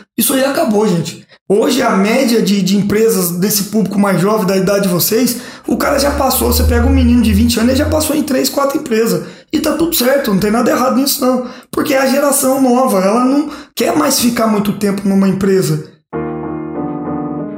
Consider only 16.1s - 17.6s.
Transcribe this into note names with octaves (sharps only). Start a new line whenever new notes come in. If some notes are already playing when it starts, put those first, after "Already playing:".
D#2 D#3 A#3 F4
D#2 D#3 A#3 F4
D#2 D3 F3 B3 D4
D#2 D3 F3 B3 D4
D3 G#3